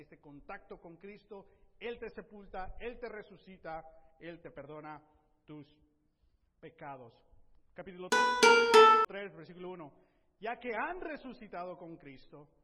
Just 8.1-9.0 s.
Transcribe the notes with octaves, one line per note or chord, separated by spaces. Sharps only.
B4
A#4
A4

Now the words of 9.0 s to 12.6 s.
3, versículo 1. Ya que han resucitado con Cristo,